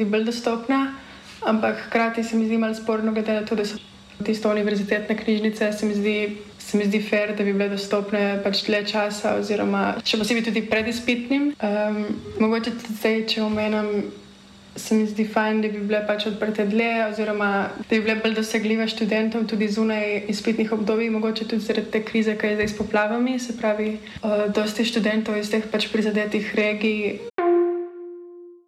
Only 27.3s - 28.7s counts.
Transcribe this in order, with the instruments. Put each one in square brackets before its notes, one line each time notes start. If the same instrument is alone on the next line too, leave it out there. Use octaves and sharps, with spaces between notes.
[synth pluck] F4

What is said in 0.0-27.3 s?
zdi bolj dostopna, ampak hkrati se mi zdi malo sporno, glede na to, da so tiste univerzitetne knjižnice, se mi zdi se mi zdi fair, da bi bile dostopne pač dlje časa, oziroma še posebej tudi pred izpitnim. Um, mogoče tudi zdaj, če omenjam, se mi zdi fajn, da bi bile pač odprte dlje, oziroma da bi bile bolj dosegljive študentom tudi zunaj izpitnih obdobij, mogoče tudi zaradi te krize, ki je zdaj s poplavami. Se pravi, uh, dosti študentov iz teh pač prizadetih regij